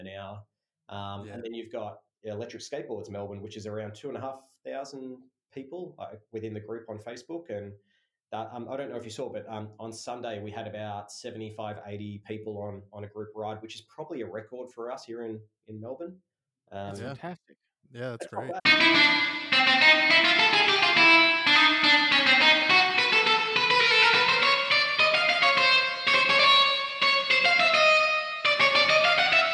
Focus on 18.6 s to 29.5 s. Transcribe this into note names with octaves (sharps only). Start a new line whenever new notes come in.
D#4
E4
D4
C4
C4
D#4
E4
F4
A4
G#4
G4
F4
E4
D4
D#4
D4
C#4
C4
D#4
F#4
B4
A4
A4
B4
B4
A#4
A4
A#4
B4
C5
C#5
D5
D#5
F5
F5
C#5
C5
C#5
C5
C#5
D5
C#5
C#5
C5
F5
E5
D#5
D5
C#5
D5
D#5
F5
F#5
E5